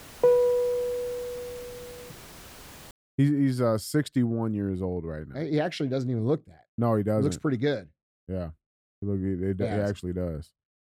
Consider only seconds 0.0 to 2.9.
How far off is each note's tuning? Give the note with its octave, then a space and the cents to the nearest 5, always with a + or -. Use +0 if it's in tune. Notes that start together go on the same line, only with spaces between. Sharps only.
B4 -15